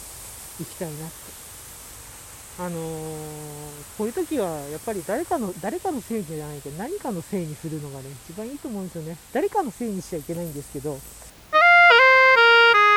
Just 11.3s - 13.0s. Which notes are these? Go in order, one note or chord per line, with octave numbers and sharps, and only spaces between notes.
D#5
F5
A#4
C5
A#4
G#4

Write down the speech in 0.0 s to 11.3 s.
行きたいなって。あのー、こういう時はやっぱり誰かの、誰かのせいじゃないけど、何かのせいにするのがね、一番いいと思うんですよね。誰かのせいにしちゃいけないんですけど、